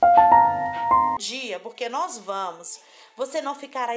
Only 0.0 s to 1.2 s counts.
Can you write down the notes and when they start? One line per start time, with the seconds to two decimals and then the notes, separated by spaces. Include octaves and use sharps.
0.02 F5
0.17 A5
0.32 A#5
0.91 C6